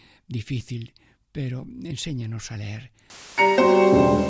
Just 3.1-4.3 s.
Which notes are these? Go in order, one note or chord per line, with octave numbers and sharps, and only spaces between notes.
G3 A#5 C#7
G3 C4 F#4 G4 C5
E1 C#2